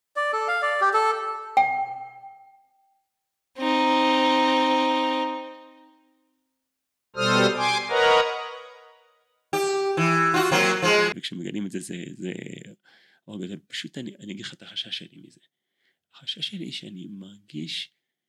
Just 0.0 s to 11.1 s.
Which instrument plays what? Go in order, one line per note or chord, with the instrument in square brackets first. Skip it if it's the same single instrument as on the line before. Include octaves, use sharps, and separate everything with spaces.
[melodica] D5
A4
F5
D5
G4
A4
[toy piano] G5
[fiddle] C4 D#4
[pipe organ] B2 G3 A4 C5 D#6 F6
G#5 C6 D6
A#4 B4 C#5 D#5 F#5 A#5
[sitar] G4
E3
F4 F#4
F#3 A#3 C4
F3 G#3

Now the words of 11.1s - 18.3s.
וכשמגלים את זה זה, זה אור גדול, פשוט אני, אני אגיד לך את החשש שלי מזה. החשש שלי שאני מרגיש,